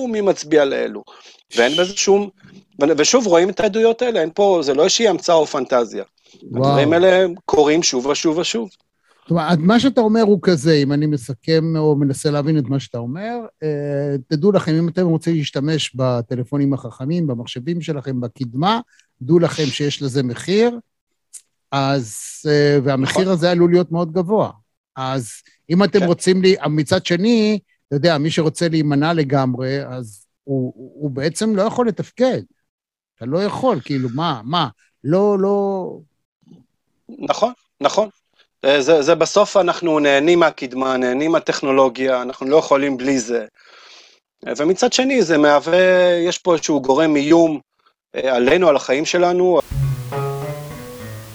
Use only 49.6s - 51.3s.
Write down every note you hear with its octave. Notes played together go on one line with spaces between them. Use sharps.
C#3
B2
C#3
D3
B2
A2